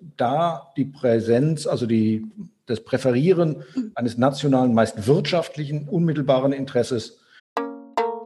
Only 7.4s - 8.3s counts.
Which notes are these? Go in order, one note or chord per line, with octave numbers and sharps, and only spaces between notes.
A#3 C#4
A3 A#3 A#4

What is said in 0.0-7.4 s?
da die Präsenz, also die, das Präferieren eines nationalen, meist wirtschaftlichen, unmittelbaren Interesses